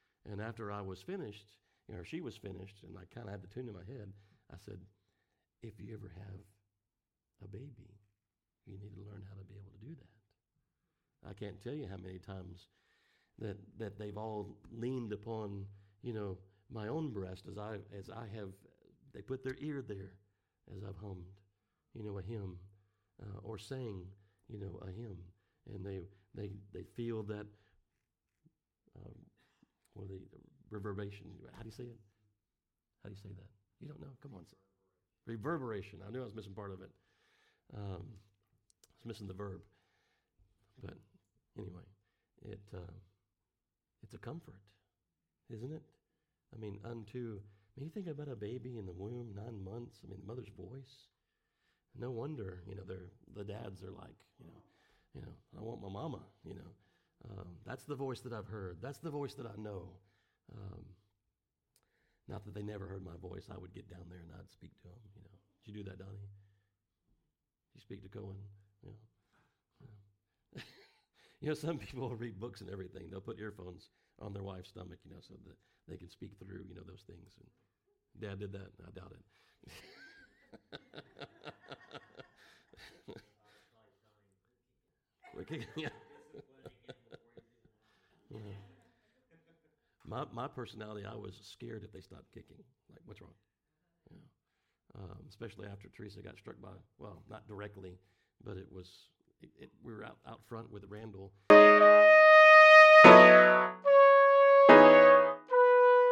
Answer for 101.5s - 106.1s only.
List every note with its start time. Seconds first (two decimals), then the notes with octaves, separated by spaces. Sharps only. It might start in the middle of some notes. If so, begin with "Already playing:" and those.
Already playing: G#3 D#4 G#4 C#5 D#5
101.81 D#5
103.04 F#3 B3 E4 A4 C#5
103.86 C#5
104.69 E3 B3 D#4 G#4
105.51 B4